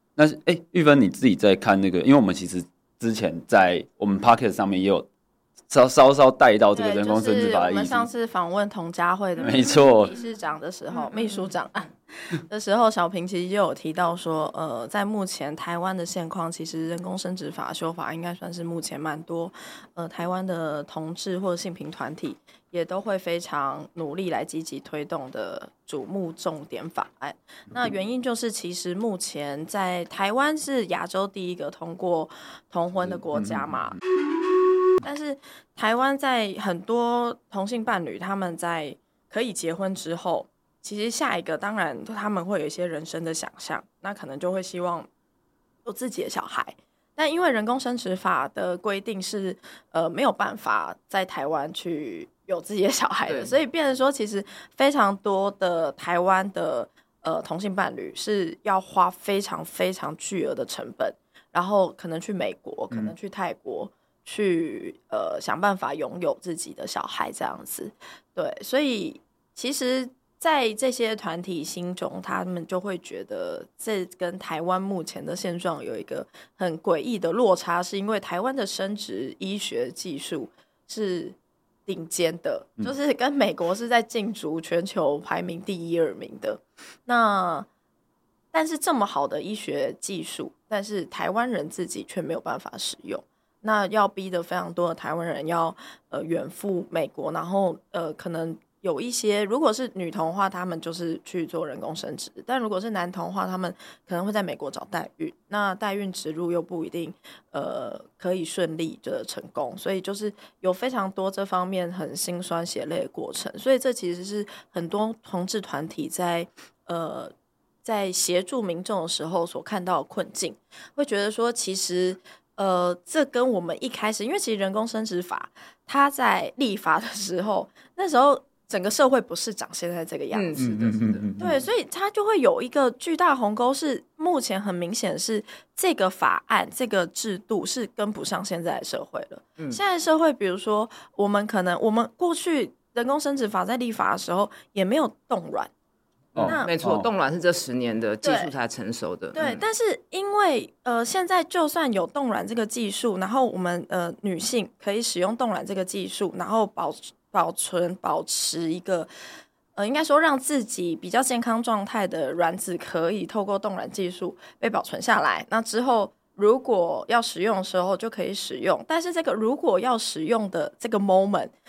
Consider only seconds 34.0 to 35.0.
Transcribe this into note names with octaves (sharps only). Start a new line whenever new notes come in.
F#4
D4
E4
F#4